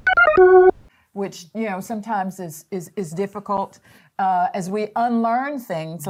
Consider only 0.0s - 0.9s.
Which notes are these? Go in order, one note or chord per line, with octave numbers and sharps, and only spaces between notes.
F#5
F5
D#5
F#4